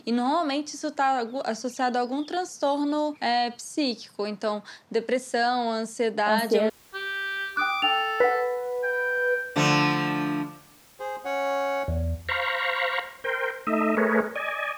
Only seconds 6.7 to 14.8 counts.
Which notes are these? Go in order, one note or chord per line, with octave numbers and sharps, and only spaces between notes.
G4
G5 D6 D#6 F#6
A4 G5 F7
B4 F#5 B6
G5
D3 F3 A3
G#4 C5
C#4 C#5 F#5
E2
C5 F5 A#5 B5 C#6
A#4 C5 G5
A3 D#4 D#5 E5
A3 G#4 A#4 B4 C#5
D5 D#5 G#5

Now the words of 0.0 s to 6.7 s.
E normalmente isso está associado a algum transtorno é, psíquico, então depressão, ansiedade, ansiedade, é